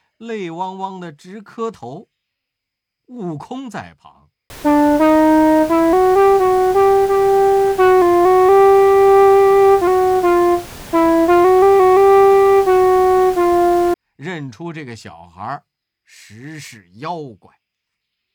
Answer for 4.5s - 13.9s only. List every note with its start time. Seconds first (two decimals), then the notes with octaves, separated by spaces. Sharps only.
4.64 D4
4.99 D#4
5.69 E4
5.93 F#4
6.15 G4
6.40 F#4
6.74 G4
7.09 G4
7.78 F#4
8.02 F4
8.25 F#4
8.49 G4
9.81 F4
9.87 F#4
10.23 F4
10.93 E4
11.28 F4
11.44 F#4
11.62 G4
11.80 F#4
11.97 G4
12.66 F#4
13.36 F4